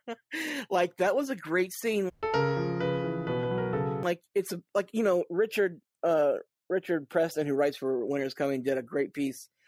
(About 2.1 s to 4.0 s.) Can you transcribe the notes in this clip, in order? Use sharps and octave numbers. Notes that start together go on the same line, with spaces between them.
A4
C#3 A#4
F3
C#3 B4
E3
B2 B4
B4
F#3
A#4
C#3 A4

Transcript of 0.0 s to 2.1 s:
like that was a great scene.